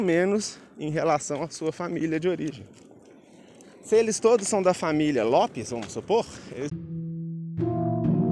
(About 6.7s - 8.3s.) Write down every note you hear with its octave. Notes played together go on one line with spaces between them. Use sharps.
E3
A#2 E3 E4 F4
D#3 F3 F#3 A#3 D4 D#4